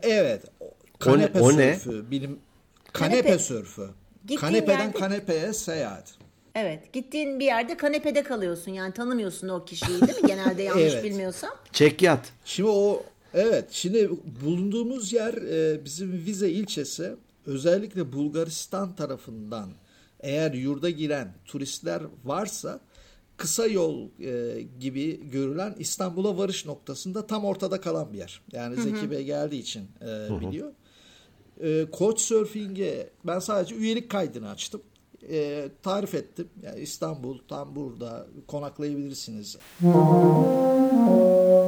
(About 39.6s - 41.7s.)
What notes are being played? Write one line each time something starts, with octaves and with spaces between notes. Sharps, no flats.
F3
D#3
F3
D#3
C4
C4
A#3
F#3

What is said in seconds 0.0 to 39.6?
E, evet. Kanepe o ne? sörfü, bilim kanepe, kanepe sörfü. Gittiğin Kanepeden yerde... kanepeye seyahat. Evet. Gittiğin bir yerde kanepede kalıyorsun. Yani tanımıyorsun o kişiyi değil mi? Genelde yanlış evet. bilmiyorsam. Çek yat. Şimdi o Evet, şimdi bulunduğumuz yer e, bizim Vize ilçesi. Özellikle Bulgaristan tarafından eğer yurda giren turistler varsa kısa yol e, gibi görülen İstanbul'a varış noktasında tam ortada kalan bir yer. Yani hı hı. Zeki Bey geldiği için e, hı hı. biliyor. E, Couchsurfing'e ben sadece üyelik kaydını açtım. E, tarif ettim. Yani İstanbul tam burada konaklayabilirsiniz.